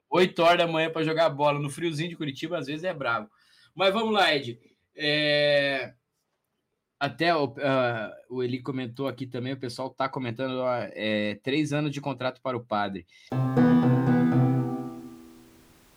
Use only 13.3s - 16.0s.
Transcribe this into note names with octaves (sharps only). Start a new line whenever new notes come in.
C3
E3 B3
C3
E3 B3
C3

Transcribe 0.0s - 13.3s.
8 horas da manhã para jogar bola no friozinho de Curitiba, às vezes é bravo. Mas vamos lá, Ed. É... Até o, uh, o Eli comentou aqui também, o pessoal está comentando: é, três anos de contrato para o padre.